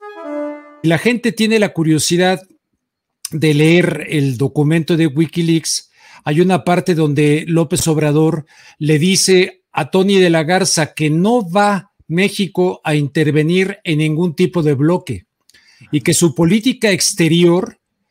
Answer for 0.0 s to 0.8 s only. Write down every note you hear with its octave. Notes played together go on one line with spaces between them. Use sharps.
G#4
G#5
E4
D4